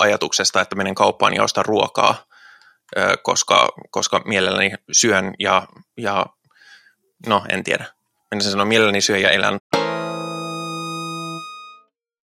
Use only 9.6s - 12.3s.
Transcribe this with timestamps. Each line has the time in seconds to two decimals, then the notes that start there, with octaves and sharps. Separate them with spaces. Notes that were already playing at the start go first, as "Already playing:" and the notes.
9.73 E3 A3 C#4 A#4 C5 D#6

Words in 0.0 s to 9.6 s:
ajatuksesta, että menen kauppaan ja ostan ruokaa, koska, koska mielelläni syön ja, ja no en tiedä. Minä sen sanon, mielelläni syön ja elän.